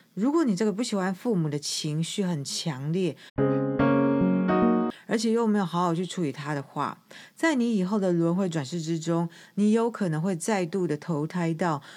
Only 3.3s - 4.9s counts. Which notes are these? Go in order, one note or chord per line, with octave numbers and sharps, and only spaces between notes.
C#3 G#3 C4
C#3 A#3 C#4
F#3
D#4 F#4
A#3